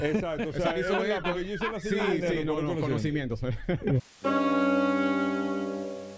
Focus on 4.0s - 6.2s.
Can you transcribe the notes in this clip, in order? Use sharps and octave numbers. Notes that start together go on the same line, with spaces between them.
G2 C#4 C#5 D#5